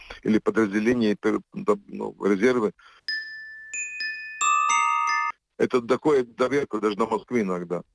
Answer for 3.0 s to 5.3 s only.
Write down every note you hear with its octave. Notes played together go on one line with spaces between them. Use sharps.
A6
D#7
A6
D6 D#6 E7
A#5 D#6 C7 C#7 F7
A6 C7